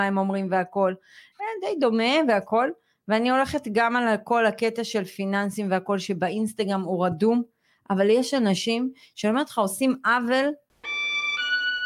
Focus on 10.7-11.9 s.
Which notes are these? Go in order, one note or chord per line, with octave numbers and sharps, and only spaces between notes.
D6
F#6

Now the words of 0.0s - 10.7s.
מה הם אומרים והכל. אה, די דומה והכל. ואני הולכת גם על כל הקטע של פיננסים והכל שבאינסטגרם הוא רדום, אבל יש אנשים שאני אומרת לך עושים עוול